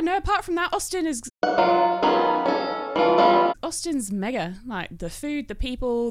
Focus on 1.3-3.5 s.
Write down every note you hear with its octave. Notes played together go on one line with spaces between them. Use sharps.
F#5
F#3 F4
D#3 F#3 B3 C#4 F4
C#4 A4
E3 A3 F4
G3 B3 C#4 F4 A4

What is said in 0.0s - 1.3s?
no. Apart from that, Austin is